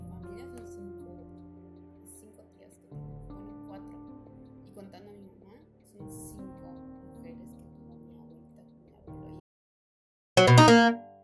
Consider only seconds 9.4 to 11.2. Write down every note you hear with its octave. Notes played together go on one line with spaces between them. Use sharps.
F#3
B2
D#4
A#3